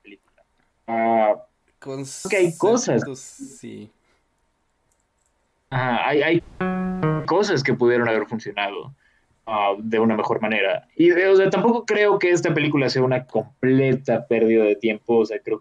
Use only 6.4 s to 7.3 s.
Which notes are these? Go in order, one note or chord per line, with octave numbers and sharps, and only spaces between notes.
F#3
D#3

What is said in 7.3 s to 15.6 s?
cosas que pudieron haber funcionado ah, de una mejor manera. Y o sea, tampoco creo que esta película sea una completa pérdida de tiempo. O sea, creo